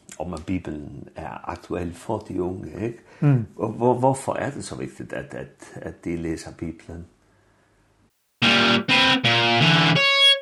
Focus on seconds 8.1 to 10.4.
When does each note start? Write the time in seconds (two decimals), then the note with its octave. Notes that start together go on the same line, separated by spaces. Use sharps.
8.42 A#2 G3
8.89 C4 B4
9.24 A#2
9.61 D3 E3
9.96 C#5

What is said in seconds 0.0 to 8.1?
om at Bibelen er aktuell for de unge, ikke? Mm. Og hvor, hvorfor er det så vigtigt, at, at, at de læser Bibelen?